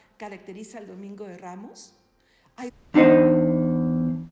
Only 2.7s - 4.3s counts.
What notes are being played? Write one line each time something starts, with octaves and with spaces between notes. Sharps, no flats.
E2 D4 D#4 C5 D#5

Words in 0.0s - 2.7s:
caracteriza el Domingo de Ramos. Hay